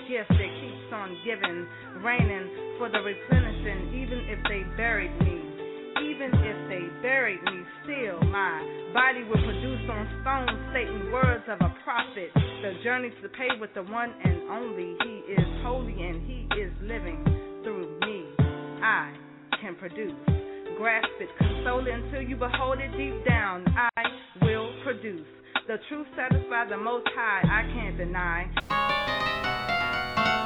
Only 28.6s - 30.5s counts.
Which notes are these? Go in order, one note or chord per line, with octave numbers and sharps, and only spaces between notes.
G#3 C#5
D5
C3 D#5
D#5
E5
B2 F#5
F5
B2
F#5
A3 F5
F#5